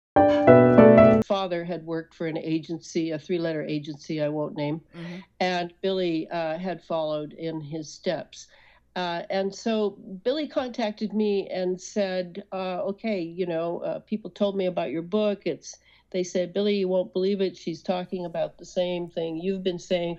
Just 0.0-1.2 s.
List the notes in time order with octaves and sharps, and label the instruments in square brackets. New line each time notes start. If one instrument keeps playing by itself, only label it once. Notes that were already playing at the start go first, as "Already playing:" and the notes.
[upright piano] D4 D5 G5
B2 B4 E5
A3 A4 D5
E5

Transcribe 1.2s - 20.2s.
father had worked for an agency, a three letter agency I won't name, mm-hmm. and Billy uh, had followed in his steps. Uh, and so Billy contacted me and said, uh, "Okay, you know, uh, people told me about your book. It's they said, Billy, you won't believe it. She's talking about the same thing you've been saying